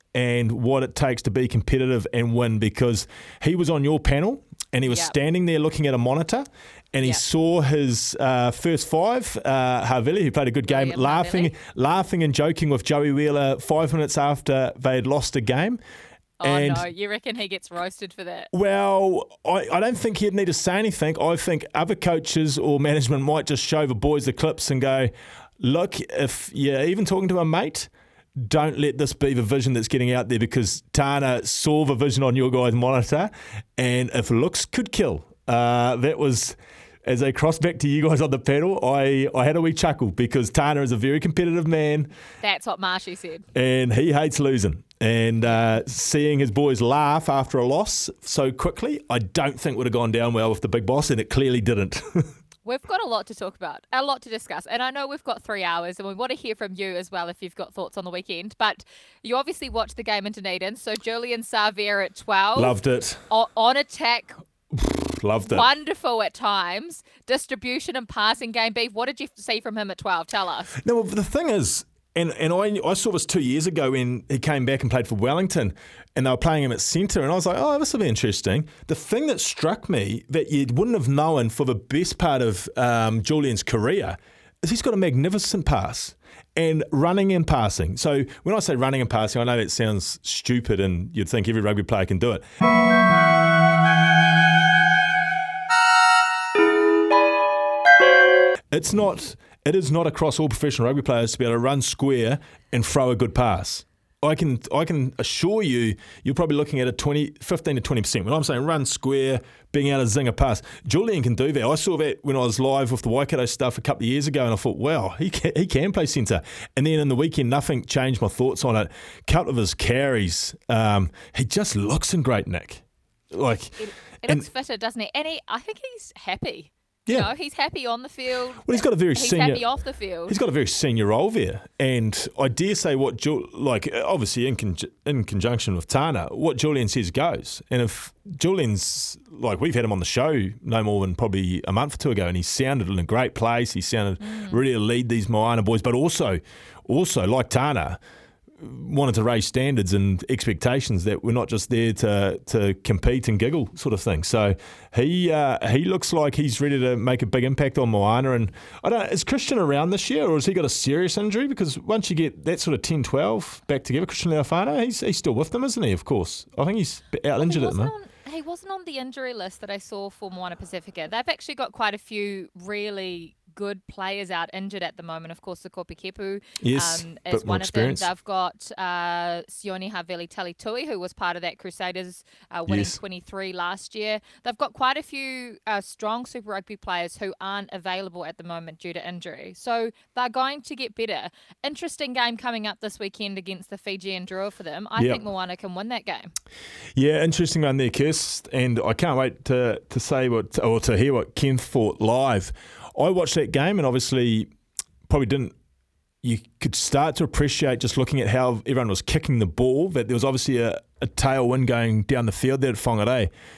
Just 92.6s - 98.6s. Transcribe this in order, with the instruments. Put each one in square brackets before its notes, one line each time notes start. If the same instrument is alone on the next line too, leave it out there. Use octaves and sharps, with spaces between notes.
[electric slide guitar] F#3 A#3 B4 [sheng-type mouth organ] E5 C#6 [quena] B5
[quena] G6
[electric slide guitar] E3 [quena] F#5
[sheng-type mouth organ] G#5 G6
F#5 A#5 E6 F6
[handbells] E4 G#4
D5 G#5 B5
F5 G6 B6
F#4 C5 C#5